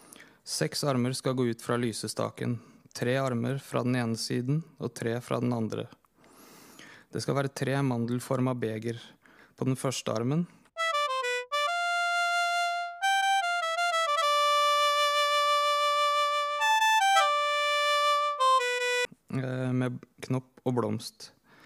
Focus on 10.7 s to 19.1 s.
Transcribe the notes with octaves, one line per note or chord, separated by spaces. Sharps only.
E5
D5
C5
B4
D5
F5
G5
G5
F5
E5
F5
E5
D5
E5
D5
A5
A5
G5
E5
D5
C5
B4
B4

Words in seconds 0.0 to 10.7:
Seks armer skal gå ut fra lysestaken, tre armer fra den ene siden og tre fra den andre. Det skal være tre mandelforma beger. På den første armen